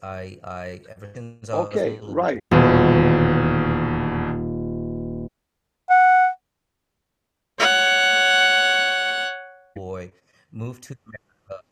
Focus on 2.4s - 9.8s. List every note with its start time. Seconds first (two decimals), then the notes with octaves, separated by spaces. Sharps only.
2.51 D#1 E2 B2
5.90 F#5
7.59 C#5 F#5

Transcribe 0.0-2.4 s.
I, I ever since I okay, was a little right.